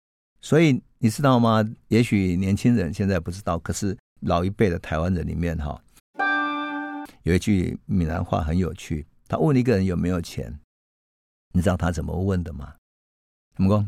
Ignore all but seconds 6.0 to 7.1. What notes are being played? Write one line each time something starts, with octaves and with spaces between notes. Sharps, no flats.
D4 G5 D6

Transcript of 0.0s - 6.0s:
所以，你知道吗？也许年轻人现在不知道，可是老一辈的台湾人里面哈，